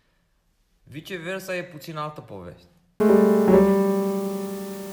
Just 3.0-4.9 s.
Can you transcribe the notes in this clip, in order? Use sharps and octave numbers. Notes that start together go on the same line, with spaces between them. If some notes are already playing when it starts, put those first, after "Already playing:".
Already playing: G#3 A3
G3
F#3
G3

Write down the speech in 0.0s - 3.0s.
Viceversa e puțin altă poveste.